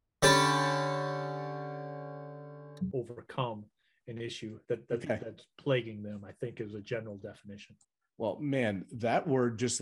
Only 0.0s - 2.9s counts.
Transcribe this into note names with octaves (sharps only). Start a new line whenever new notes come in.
D3 C#4 G4 A5 B5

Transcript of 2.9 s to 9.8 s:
overcome an issue that, that okay. that's plaguing them i think is a general definition. Well man that word just